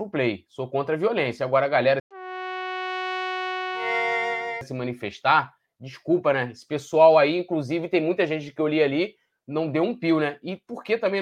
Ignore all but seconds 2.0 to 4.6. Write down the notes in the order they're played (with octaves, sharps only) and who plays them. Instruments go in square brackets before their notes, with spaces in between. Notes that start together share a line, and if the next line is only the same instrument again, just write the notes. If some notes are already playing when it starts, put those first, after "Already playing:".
[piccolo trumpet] F#4
[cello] A#4 F5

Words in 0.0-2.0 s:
pro play. Sou contra a violência. Agora a galera